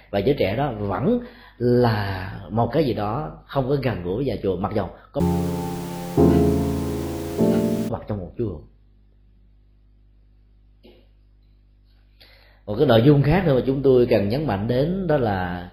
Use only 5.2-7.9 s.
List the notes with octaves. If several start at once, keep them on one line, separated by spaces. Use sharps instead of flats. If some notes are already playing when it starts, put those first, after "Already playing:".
Already playing: F2 C#3 F3
E2 C#3 F3 A3 C4
A#2 F3 A3 D4 G4